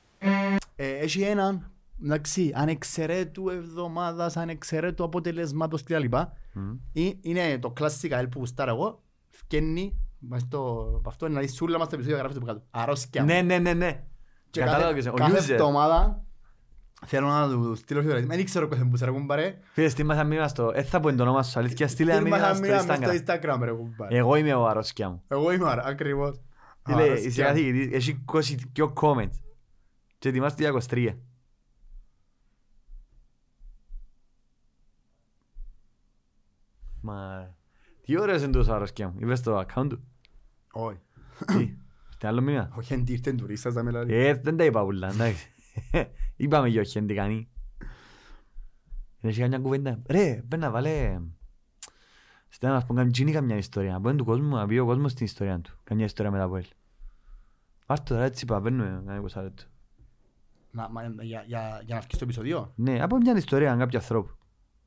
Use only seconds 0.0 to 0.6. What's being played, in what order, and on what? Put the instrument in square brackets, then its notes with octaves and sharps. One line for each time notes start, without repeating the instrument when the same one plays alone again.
[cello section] G3